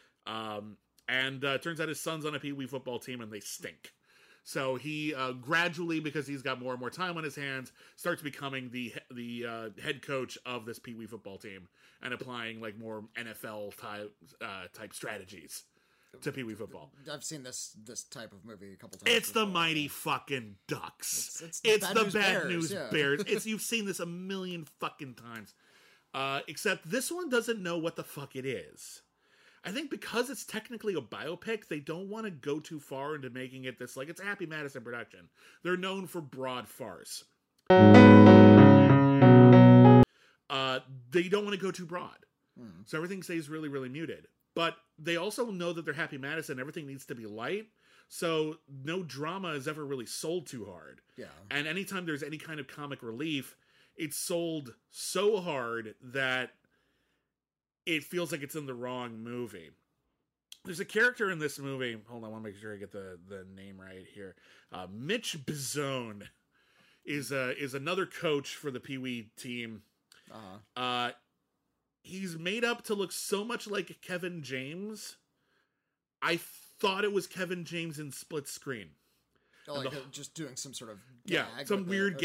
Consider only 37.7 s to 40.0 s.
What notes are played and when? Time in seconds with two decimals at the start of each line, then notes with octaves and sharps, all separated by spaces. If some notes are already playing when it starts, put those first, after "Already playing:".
Already playing: F#3
37.79 G#2
37.94 B3
38.26 F#3
38.58 C#3
38.90 C#3
39.21 B2 F#3
39.52 F#3
39.85 G#4